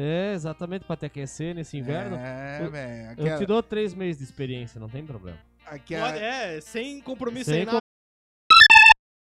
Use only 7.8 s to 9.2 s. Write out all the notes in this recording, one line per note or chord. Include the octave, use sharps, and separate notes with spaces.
E6
A6
A5